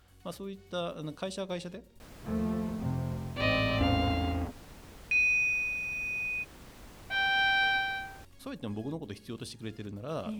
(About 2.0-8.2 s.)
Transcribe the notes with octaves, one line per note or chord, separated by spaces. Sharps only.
D#2 F3 A3
F1 C3
A1 G#2 C4 D5 D#5
E2 C#4 F5
D#7
G5